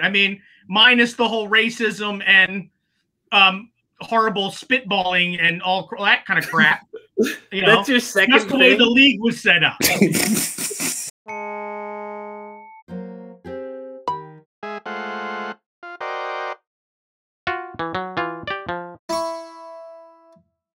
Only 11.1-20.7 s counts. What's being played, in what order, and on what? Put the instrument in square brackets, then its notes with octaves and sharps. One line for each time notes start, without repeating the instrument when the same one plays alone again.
[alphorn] G#3 [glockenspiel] A5 C#7
[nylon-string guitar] F#3 A#3 C5
C4 G4 G#4
[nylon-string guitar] D#3 G4 [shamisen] B5
[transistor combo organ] G#3 G#4 E5
G#3 A3 F4 C5 F#5
F4
F#4 A#4 C5 D5 D#5 G5
[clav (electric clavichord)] F4 F#4
E3
F#3
E3 F4
G4 D5
F3
[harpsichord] E4 C#6